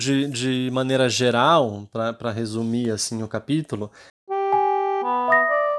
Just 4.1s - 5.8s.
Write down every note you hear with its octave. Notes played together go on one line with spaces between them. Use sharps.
G4
G#5
B3
E5 D#6 A#6
D5